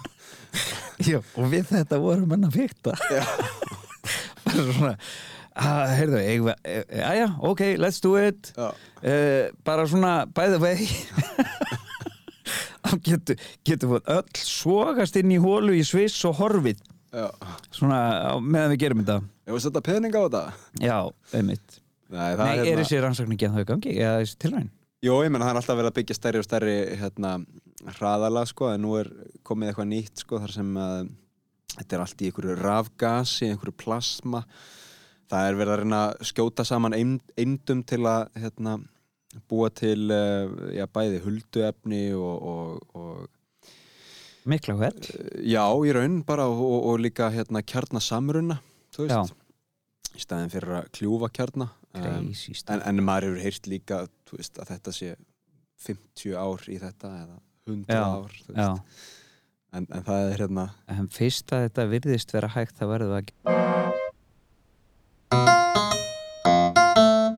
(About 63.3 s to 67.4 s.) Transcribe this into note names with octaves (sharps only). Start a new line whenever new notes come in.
B2 F3 F#3 A#3 C5 D#5
B2
F4
G#3
D#5
F2
F4
A3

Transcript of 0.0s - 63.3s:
Já og við þetta vorum menn að fykta bara svona að, heyrðu, e, e, aðja, ok, let's do it. Já, uh, bara svona by the way getur við öll svogast inn í hólu í Sviss og horfið. Já. Svona meðan við gerum þetta. Ef við setja pening á þetta? Já, einmitt. Nei, það Nei, er er hérna þessi rannsókn ekki að þau gangi? Eða þessi tilræn? Jó, ég menna það er alltaf verið að byggja stærri og stærri hérna, hraðala sko, en nú er komið eitthvað nýtt sko, þar sem að þetta er allt í einhverju rafgasi, einhverju plasma. Það er verið að reyna að skjóta saman eind- eindum til að hérna, búa til uh, já, bæði hulduefni og, og, og Mikla hvern? já, í raun bara og, og, líka hérna kjarnasamruna þú veist, í staðin fyrir að kljúfa kjarna. Um, en, en maður hefur heyrt líka veist, að þetta sé 50 ár í þetta eða 100 Já, ár Já, en, en það er hérna en fyrst að þetta virðist vera hægt verðum við að